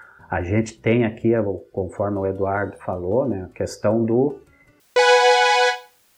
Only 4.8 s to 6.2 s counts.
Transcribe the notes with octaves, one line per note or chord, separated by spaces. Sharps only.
B4 F#5 G#5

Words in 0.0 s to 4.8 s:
A gente tem aqui, conforme o Eduardo falou, né, a questão do,